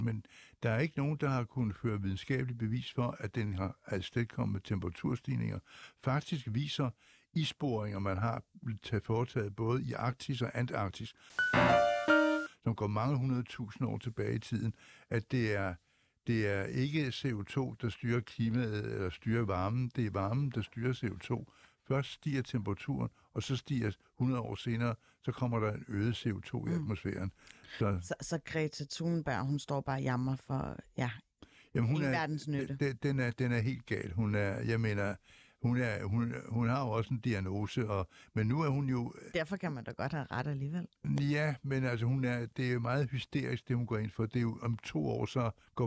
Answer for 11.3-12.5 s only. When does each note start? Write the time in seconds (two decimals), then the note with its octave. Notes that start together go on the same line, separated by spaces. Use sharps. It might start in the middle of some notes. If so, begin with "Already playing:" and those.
11.39 F#6
11.53 B1 F2 D5
11.69 D5 F5
12.08 D#4 D5 F6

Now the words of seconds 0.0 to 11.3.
men der er ikke nogen, der har kunnet føre videnskabeligt bevis for, at den har afstedkommet temperaturstigninger. Faktisk viser isporinger, man har taget foretaget både i Arktis og Antarktis,